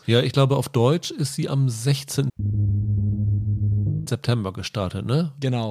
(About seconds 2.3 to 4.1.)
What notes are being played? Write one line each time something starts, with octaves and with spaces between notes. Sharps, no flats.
G#2
G#2
G#2
G#2
G#2
G#2
G#2
G#2
G#2
G#2
D#3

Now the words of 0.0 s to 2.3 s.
Ja, ich glaube, auf Deutsch ist sie am 16.